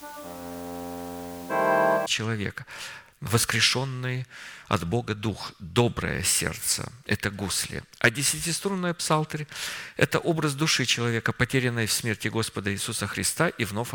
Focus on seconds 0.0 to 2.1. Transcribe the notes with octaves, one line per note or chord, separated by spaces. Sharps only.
D4
F2
D#3 G3 A3 E4 C5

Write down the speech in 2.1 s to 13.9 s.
человек, воскрешенный от Бога Дух, доброе сердце– это гусли. А десятиструнная псалтырь– это образ души человека, потерянной в смерти Господа Иисуса Христа и вновь